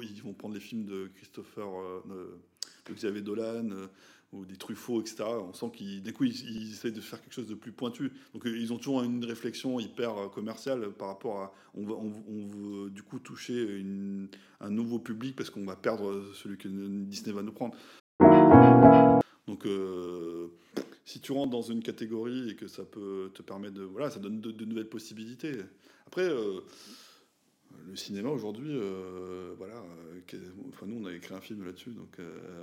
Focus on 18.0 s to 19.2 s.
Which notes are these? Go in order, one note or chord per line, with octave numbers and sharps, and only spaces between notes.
D#3 F#3 A#3 E4
B2 A#3 C#4 E4
E3 A#3 C#4 E4